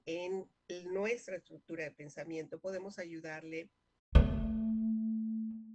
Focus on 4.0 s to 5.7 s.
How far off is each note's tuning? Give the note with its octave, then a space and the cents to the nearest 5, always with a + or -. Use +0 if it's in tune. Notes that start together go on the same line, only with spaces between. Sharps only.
A3 +10